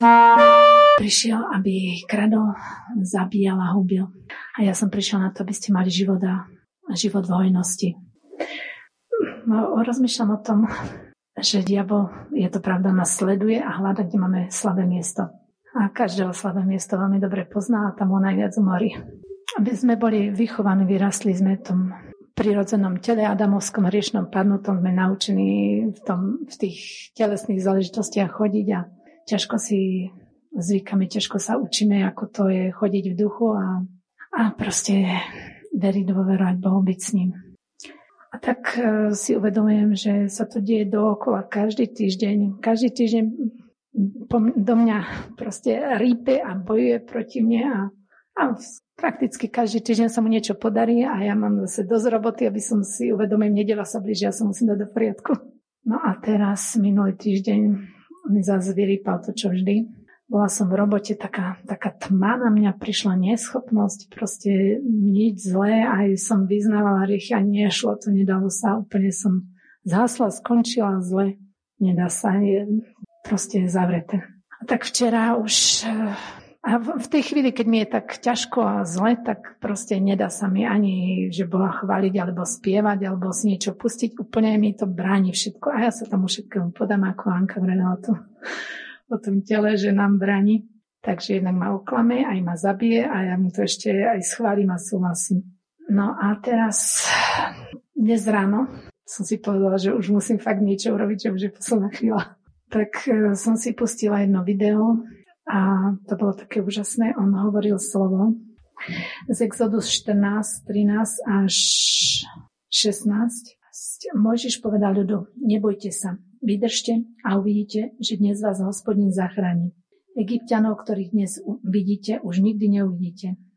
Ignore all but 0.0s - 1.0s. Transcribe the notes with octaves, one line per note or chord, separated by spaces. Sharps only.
A#3
D5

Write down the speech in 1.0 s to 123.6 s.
prišiel, aby kradol, zabíjal a hubil. A ja som prišiel na to, aby ste mali život a život v hojnosti. No, rozmýšľam o tom, že diabol, je to pravda, nás sleduje a hľada, kde máme slabé miesto. A každého slabé miesto veľmi dobre pozná a tam ho najviac umorí. Aby sme boli vychovaní, vyrastli sme tom prirodzenom tele Adamovskom hriešnom padnutom sme naučení v, tom, v tých telesných záležitostiach chodiť a ťažko si zvykame, ťažko sa učíme, ako to je chodiť v duchu a, a proste veriť, dôverovať Bohu, byť s ním. A tak uh, si uvedomujem, že sa to deje dookola každý týždeň. Každý týždeň do mňa proste rípe a bojuje proti mne a, a prakticky každý týždeň sa mu niečo podarí a ja mám zase dosť roboty, aby som si uvedomil, nedela sa blíži, ja sa musím dať do poriadku. No a teraz minulý týždeň mi zase vyrýpal to, čo vždy bola som v robote, taká, taká tma na mňa prišla, neschopnosť, proste nič zlé, aj som vyznávala riech a nešlo to, nedalo sa, úplne som zhasla, skončila zle, nedá sa, je proste zavreté. A tak včera už eh, a v tej chvíli, keď mi je tak ťažko a zle, tak proste nedá sa mi ani, že Boha chváliť, alebo spievať, alebo si niečo pustiť. Úplne mi to bráni všetko. A ja sa tomu všetkému podám, ako Anka vravila to o tom tele, že nám brani. Takže jednak ma oklame, aj ma zabije a ja mu to ešte aj schválim a súhlasím. No a teraz, dnes ráno som si povedala, že už musím fakt niečo urobiť, že už je posledná chvíľa. Tak e, som si pustila jedno video a to bolo také úžasné. On hovoril slovo z Exodus 14, 13 až 16. Mojžiš povedal ľudu, nebojte sa, Vydržte a uvidíte, že dnes vás hospodin zachráni. Egyptianov, ktorých dnes vidíte, už nikdy neuvidíte.